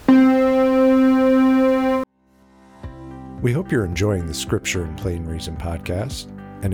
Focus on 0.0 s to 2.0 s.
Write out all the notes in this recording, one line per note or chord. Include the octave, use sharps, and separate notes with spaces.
C4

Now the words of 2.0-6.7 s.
We hope you're enjoying the Scripture and Plain Reason podcast. And